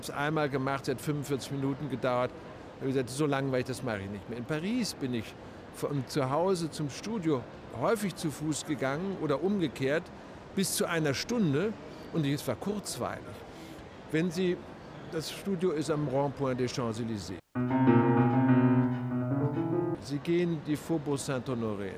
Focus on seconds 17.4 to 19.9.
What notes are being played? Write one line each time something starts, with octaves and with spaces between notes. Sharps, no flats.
B2
C3
A#2
A#2
B2
C3
B2
B2
B2
C#3
D3
E3
F3